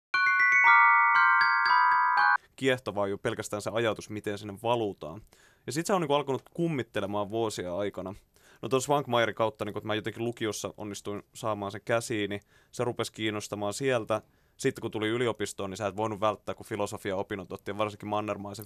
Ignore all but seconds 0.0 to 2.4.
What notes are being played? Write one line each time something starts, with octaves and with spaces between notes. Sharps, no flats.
C#6 F#6 D7
C7
B6
C#7
A#5 D6 F6 B6
C6 F6 G6
G#6
B5 D#6 G6 G#6
G#6
G#5 C#6 F#6 G6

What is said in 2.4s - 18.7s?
kiehtovaa jo pelkästään se ajatus, miten sinne valutaan. Ja sitten se on niin kuin alkanut kummittelemaan vuosia aikana. No tuossa Swankmaierin kautta, niin kun mä jotenkin lukiossa onnistuin saamaan sen käsiin, niin se rupesi kiinnostamaan sieltä. Sitten kun tuli yliopistoon, niin sä et voinut välttää, kun filosofia-opinnot otti, ja varsinkin mannermaisen